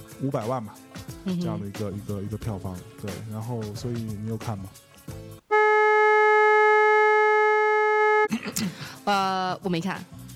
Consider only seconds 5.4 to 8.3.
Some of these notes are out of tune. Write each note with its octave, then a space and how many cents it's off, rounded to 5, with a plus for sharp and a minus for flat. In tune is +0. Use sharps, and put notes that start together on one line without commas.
G#4 +45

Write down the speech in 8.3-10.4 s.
呃，我没看。